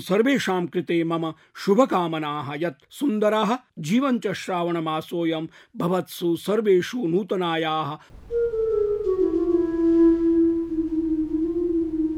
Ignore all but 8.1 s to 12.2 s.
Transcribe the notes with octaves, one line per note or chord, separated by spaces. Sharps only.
A#4
A4
G#4
F#4
E4
F4
E4
D#4
E4
D#4
E4
D#4
E4
F4
E4
E4
D#4